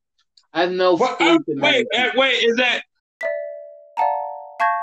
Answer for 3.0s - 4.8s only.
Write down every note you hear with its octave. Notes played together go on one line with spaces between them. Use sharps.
D5 E5 B6
D5 F5 F#5 A5 A#5
F5 A5 C#6 G6 G#6 A#6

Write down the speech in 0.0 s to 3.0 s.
I have no What, faith uh, in wait, that. uh, wait, is that